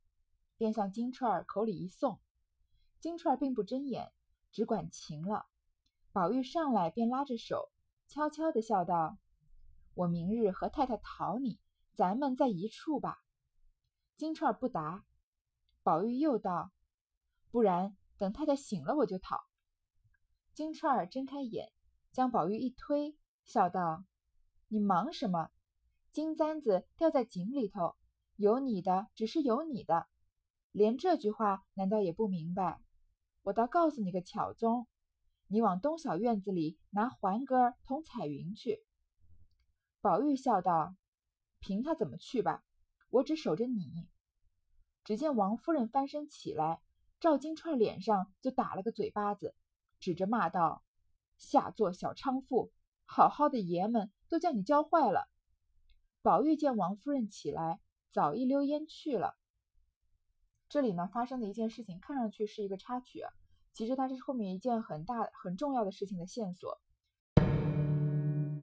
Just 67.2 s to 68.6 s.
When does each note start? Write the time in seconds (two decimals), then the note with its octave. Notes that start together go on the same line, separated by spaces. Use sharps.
67.37 D3 D#3 F#3